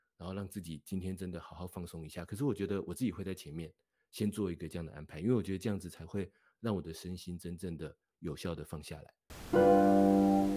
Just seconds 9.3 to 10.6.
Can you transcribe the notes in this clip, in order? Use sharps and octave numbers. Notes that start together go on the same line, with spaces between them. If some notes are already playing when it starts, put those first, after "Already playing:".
G2 G3 F4 B4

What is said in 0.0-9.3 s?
然后让自己今天真的好好放松一下。可是我觉得我自己会在前面先做一个这样的安排，因为我觉得这样子才会让我的身心真正的有效的放下来。